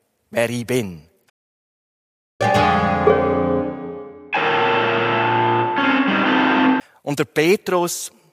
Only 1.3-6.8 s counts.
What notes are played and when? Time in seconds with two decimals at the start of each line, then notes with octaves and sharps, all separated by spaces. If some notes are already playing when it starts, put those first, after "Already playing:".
2.41 G#3 G4 D5
2.54 F2 D3 G#3
3.07 G#4 C#5
4.34 A#2 A4 A#4 C#5 G5 G#5
5.78 C4 C#4
6.08 G3 D#4
6.26 C4 D#4 F4 G4 A4 B4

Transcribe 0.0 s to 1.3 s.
wer ich bin?